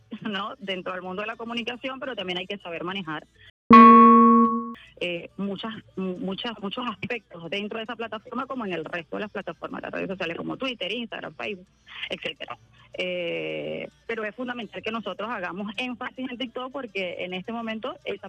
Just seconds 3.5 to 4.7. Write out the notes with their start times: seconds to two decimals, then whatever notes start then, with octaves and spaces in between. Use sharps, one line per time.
3.71 A#3 C#6